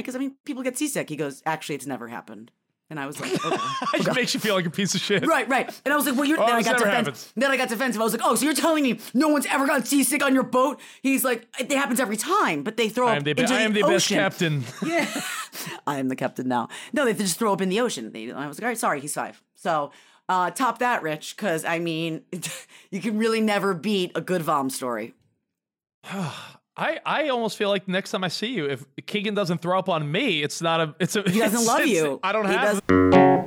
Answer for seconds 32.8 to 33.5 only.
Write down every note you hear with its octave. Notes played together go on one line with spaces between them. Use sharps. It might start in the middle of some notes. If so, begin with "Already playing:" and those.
F#2
C#3 F#3 C#4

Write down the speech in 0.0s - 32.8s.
Because I mean, people get seasick. He goes, actually, it's never happened. And I was like, okay. It makes you feel like a piece of shit. Right, right. And I was like, well, you're, Oh, then I got defensive. Then I got defensive. I was like, oh, so you're telling me no one's ever gotten seasick on your boat? He's like, it happens every time, but they throw I up the, into I am the the best captain. Yeah. I am the captain now. No, they just throw up in the ocean. They, I was like, all right, sorry, he's five. So uh, top that, Rich, because I mean, you can really never beat a good vom story. I, I almost feel like the next time I see you, if Keegan doesn't throw up on me, it's not a. It's a. He doesn't love you. I don't He have.